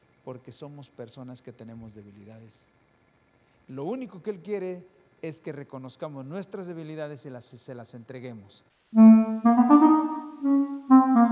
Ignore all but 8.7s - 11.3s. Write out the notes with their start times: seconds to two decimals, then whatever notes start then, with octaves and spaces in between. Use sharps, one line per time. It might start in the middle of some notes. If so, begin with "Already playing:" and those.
8.95 A3
9.45 A#3
9.57 B3
9.70 D4
9.81 D#4
10.42 C#4
10.90 C4
11.15 A#3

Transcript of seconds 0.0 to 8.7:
porque somos personas que tenemos debilidades. Lo único que Él quiere es que reconozcamos nuestras debilidades y las, se las entreguemos.